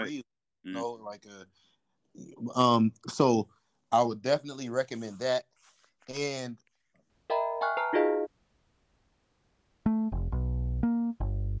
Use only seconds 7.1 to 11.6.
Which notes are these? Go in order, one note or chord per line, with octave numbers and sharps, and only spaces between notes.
A#4 D#5 E5 G5 A#5 B5
E5 G5 G#5 C#6 F6 F#6
B4 A5 A#5 F6
D#4 F4 F#4 G#4 D#5 F5
A3
F1
B1
A#3
G1